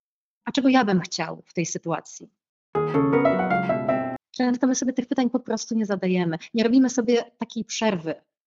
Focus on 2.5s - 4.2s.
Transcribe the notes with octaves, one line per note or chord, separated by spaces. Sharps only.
D#2 G#4
C#3 A4
B3 A#4
E5
F#3
F#5
C#2 F5
B2 E5
C4 E5